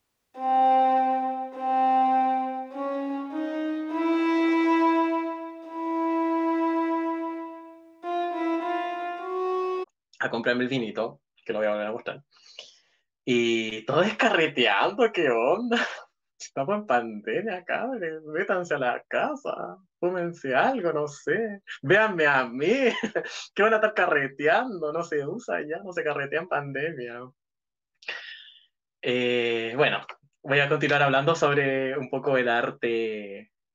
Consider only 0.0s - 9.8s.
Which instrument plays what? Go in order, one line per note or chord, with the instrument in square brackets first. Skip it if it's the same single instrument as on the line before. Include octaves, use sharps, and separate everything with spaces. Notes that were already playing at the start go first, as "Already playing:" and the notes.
[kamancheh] C4
C4
C#4
D#4
E4
E4
F4
E4
F4
F#4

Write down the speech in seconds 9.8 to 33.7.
a comprarme el vinito, que lo voy a volver a mostrar. Y todo carreteando, ¿qué onda? Estamos en pandemia, cabres. Métanse a la casa. Fúmense algo, no sé. Véanme a mí. ¿Qué van a estar carreteando? No se usa ya, no se carretea en pandemia. Eh, bueno, voy a continuar hablando sobre un poco el arte